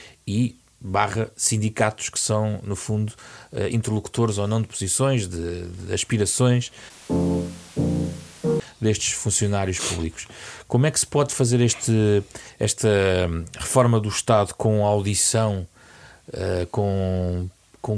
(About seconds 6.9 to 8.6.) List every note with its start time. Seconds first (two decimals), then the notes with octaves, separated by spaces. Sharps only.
7.10 F2 C#3 F3 A3
7.76 F2 D3 F3 A#3
8.43 D#3 F#3 A#3 A#4